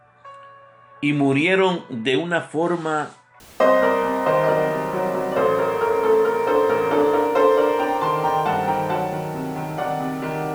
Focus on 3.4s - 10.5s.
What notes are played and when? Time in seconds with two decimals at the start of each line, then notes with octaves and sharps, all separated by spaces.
3.60 C2 C5 D#5
3.82 C2 A#4 D5
4.04 C3
4.26 D#3 C5 D#5
4.44 D#5
4.48 F#3 A#4 D5
4.70 C3
4.93 F#3
5.15 F#3
5.31 D5
5.36 A1 A4 C5
5.58 A3 A#4
5.81 A3 A#4
6.03 A3 A4
6.25 A3 A#4
6.47 D4 A4 C5
6.69 A1 A#4
6.91 D4 A4
7.13 D4 A#4
7.35 D4 A4 C5
7.57 D4 A#4 D5
7.79 D4 G5 A#5
8.01 D#3 A5 C6
8.24 D#3 G5 A#5
8.46 G2 F#5 A5
8.67 D#3 G5 A#5
8.90 F#3 F#5 A5
9.12 D#3
9.34 C3
9.56 D#3
9.78 D#3 D5 F#5
10.00 C3
10.22 D#3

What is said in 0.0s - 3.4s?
y murieron de una forma